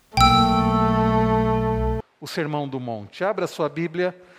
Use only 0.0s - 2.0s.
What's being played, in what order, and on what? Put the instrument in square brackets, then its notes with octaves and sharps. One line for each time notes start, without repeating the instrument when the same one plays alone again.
[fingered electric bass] B1 A#3 [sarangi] A3 [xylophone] G5 E6